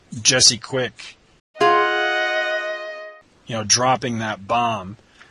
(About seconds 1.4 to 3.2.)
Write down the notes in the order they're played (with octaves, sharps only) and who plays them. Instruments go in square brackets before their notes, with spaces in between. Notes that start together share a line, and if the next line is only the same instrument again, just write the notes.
[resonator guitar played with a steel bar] F4 [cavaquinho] G#4 F5 [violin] D#5 [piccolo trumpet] F#5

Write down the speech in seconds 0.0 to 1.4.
Jesse Quick,